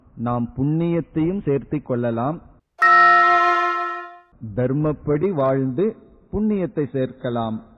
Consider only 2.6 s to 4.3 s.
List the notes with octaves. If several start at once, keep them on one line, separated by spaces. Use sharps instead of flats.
F4 E6 A#6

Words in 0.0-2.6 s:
நாம் புண்ணியத்தையும் சேர்த்திக் கொள்ளலாம்.